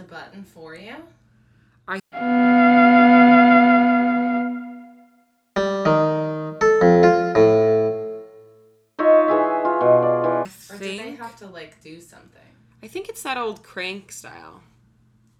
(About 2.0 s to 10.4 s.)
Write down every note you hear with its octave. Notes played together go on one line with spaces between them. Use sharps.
B3 F5
G3
D#3
A4
F2
F4
A2
D#4 F4 C#5 E5
E3 G#4 E5
F4
B2
D5
E3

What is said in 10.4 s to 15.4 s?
think. Or did they have to like do something? I think it's that old crank style,